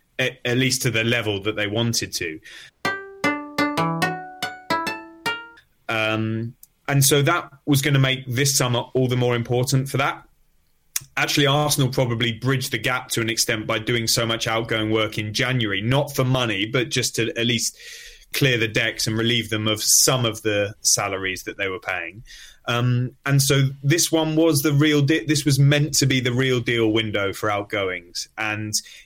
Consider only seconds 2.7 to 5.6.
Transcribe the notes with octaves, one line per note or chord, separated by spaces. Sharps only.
G4
D4
D4
E3
F#4
F#5
E4
A5
A#4